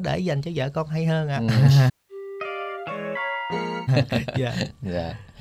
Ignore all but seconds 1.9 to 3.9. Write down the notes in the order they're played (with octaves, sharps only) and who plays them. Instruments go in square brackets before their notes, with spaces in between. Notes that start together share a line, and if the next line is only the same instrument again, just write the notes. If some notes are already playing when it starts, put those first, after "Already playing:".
[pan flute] G4
[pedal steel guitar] D5 D#5 [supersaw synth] F5
[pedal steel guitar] E3 G#3 [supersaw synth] C#5 [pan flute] D5
[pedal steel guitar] F5 B5 [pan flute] A#5
[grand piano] F3 G#3 A#3 [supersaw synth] F6 B6 C#7